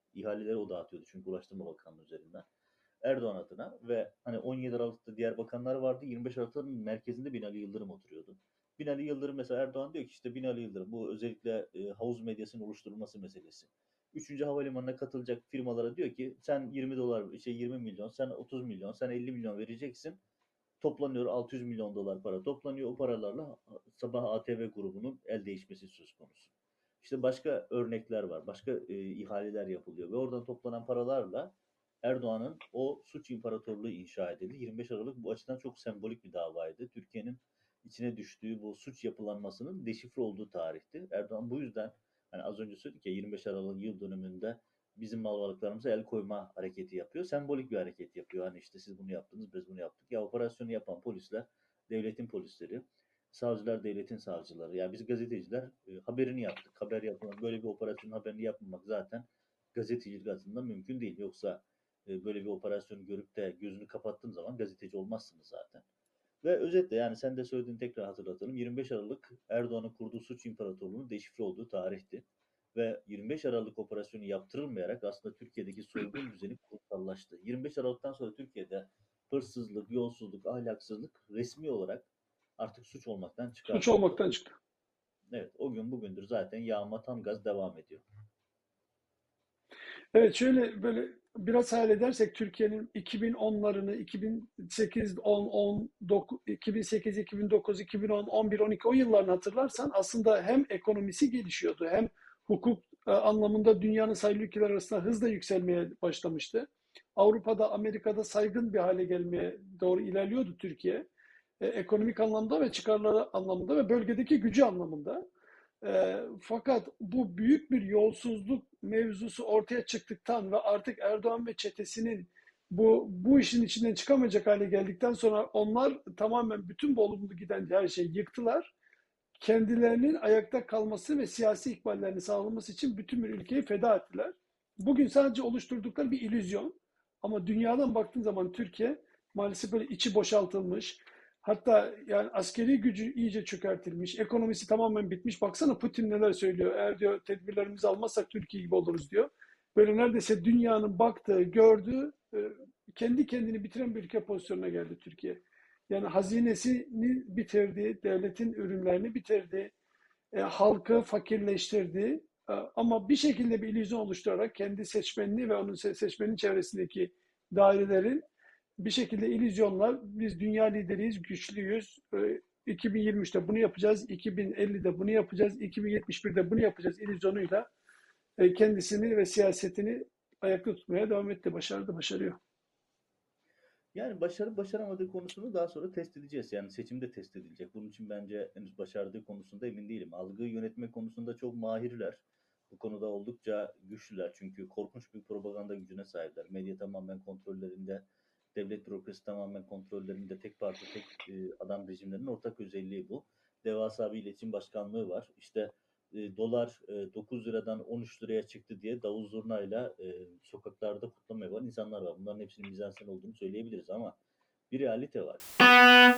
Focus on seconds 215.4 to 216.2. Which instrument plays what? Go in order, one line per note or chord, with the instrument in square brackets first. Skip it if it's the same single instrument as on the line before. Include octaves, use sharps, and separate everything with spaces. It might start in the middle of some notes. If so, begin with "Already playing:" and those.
[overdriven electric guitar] B3